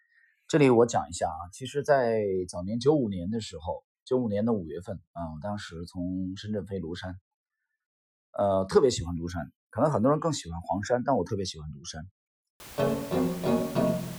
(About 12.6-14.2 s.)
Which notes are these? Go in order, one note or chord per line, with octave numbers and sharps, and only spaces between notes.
C#3 A3 C#4 A4 C5
F#2 F3 C4
F#2 D#3 A#3 C#4
C3 F3 A3 D#4